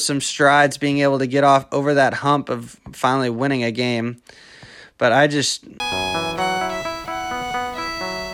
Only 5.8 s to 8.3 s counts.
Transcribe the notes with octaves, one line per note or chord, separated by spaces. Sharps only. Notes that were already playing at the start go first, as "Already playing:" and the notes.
Already playing: B3 G#5
F#2
E3
F#3 F#5
E4
E5
E4
E4 F#5
B3
B3
E4 E5
F#3